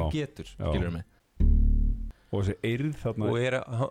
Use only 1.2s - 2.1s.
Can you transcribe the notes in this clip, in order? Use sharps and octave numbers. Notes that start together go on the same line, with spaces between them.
D1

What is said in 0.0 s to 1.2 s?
hann getur, Já. skilur mig